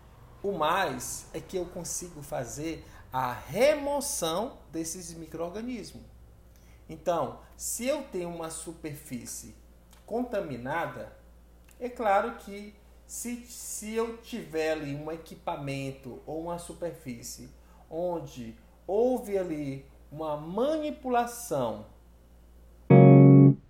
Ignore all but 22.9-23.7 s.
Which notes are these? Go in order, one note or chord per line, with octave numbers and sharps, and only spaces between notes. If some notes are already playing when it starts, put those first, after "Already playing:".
Already playing: C#2 C#3 F#3 A#3 C#4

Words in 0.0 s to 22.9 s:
O mais é que eu consigo fazer a remoção desses micro-organismos. Então, se eu tenho uma superfície contaminada, é claro que se, se eu tiver ali um equipamento ou uma superfície onde houve ali uma manipulação,